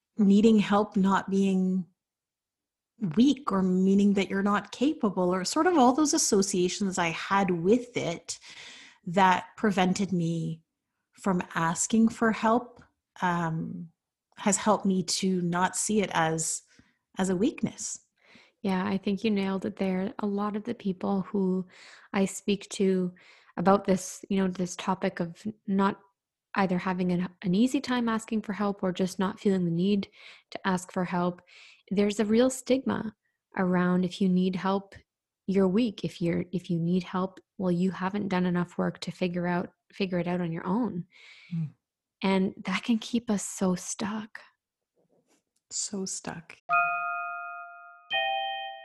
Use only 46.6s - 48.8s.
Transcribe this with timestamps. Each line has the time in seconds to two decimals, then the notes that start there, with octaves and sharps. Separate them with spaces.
46.69 F5 D#6 F6 D#7
48.11 E5 G5 A#6 D#7 G7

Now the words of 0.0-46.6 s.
needing help not being weak or meaning that you're not capable or sort of all those associations I had with it that prevented me from asking for help um, has helped me to not see it as as a weakness. Yeah, I think you nailed it there. A lot of the people who I speak to about this, you know, this topic of not either having an, an easy time asking for help or just not feeling the need to ask for help there's a real stigma around if you need help you're weak if you're if you need help well you haven't done enough work to figure out figure it out on your own mm. and that can keep us so stuck so stuck